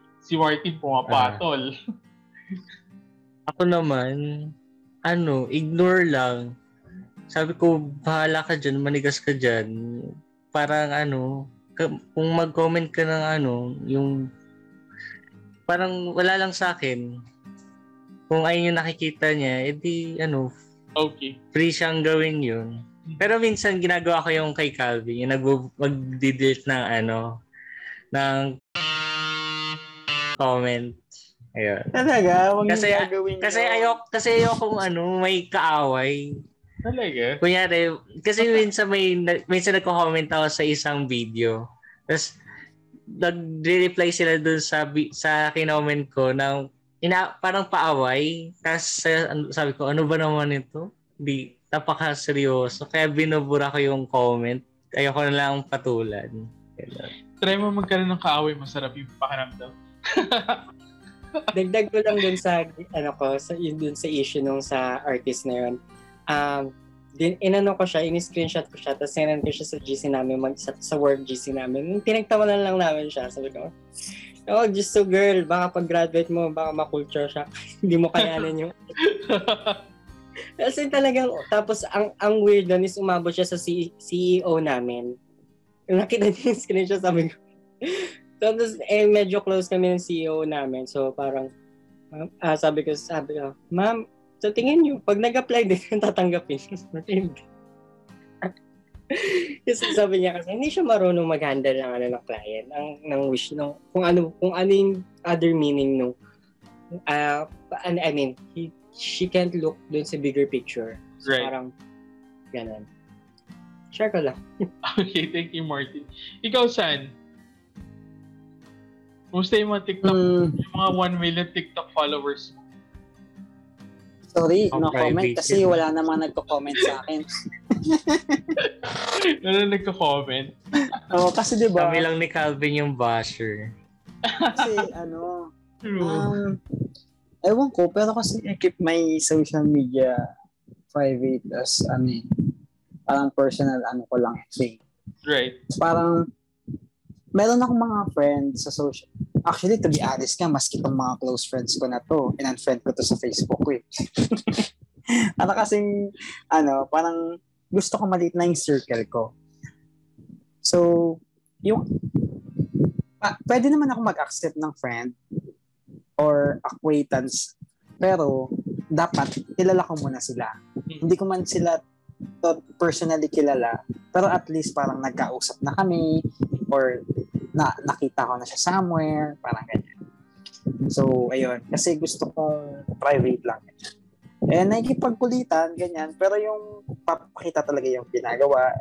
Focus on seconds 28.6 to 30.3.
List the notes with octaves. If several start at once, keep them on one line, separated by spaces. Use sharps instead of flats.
F3
D#3
D3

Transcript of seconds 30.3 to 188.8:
comment. Ayun. Talaga, huwag Kasi- gagawin Kasi yun. ayok kasi ayok kung ano may kaaway. Talaga? Kunyari, kasi minsan may, minsan nagko-comment ako sa isang video. Tapos, nagre-reply sila dun sa, sa kinoment ko ng ina, parang paaway. Tapos ano, sabi ko, ano ba naman ito? Di, napaka-seryoso. Kaya binubura ko yung comment. Ayoko na lang patulan. Try mo magkaroon ng kaaway, masarap yung pakiramdam. Dagdag ko lang dun sa, ano ko, sa, yun dun sa issue nung sa artist na yun. Um, din, inano ko siya, in-screenshot ko siya, tapos sinend ko siya sa GC namin, mag, sa, sa work GC namin. Pinagtawanan lang namin siya. Sabi ko, oh, just so girl, baka pag-graduate mo, baka makulture siya. Hindi mo kayanin yung... Kasi talagang, tapos ang ang weird doon is umabot siya sa C- CEO namin. Nakita niya yung screenshot, sabi ko, tapos, eh, medyo close kami ng CEO namin. So, parang, ah, sabi ko, sabi ko, ma'am, sa tingin niyo, pag nag-apply din, tatanggapin. Hindi. kasi sabi niya kasi, hindi siya marunong mag-handle ng, ano, ng client, ng, ng wish, ng, kung ano, kung ano yung other meaning nung, uh, I mean, he, she can't look dun sa bigger picture. So, Right. parang, ganun. Share ko lang. Okay, thank you, Martin. Ikaw, San? Kumusta yung mga TikTok, Mm, yung mga 1 million TikTok followers mo? sorry, Ang no comment kasi yun. wala namang nagko-comment sa akin. Ano nagko-comment? Oo, kasi di ba? Kami lang ni Calvin yung basher. Kasi ano, True. um, ewan ko, pero kasi I keep my social media private as ano eh, parang personal ano ko lang thing. right. Parang meron akong mga friends sa social Actually, to be honest nga, maski itong mga close friends ko na to, in-unfriend ko to sa Facebook eh. ano kasing, ano, parang gusto ko maliit na yung circle ko. So, yung, ah, pwede naman ako mag-accept ng friend or acquaintance, pero dapat kilala ko muna sila. Hindi ko man sila personally kilala, pero at least parang nagkausap na kami or na nakita ko na siya somewhere, parang ganyan. So, ayun. Kasi gusto kong private lang. Eh, nakikipagkulitan, ganyan. Pero yung papakita talaga yung ginagawa,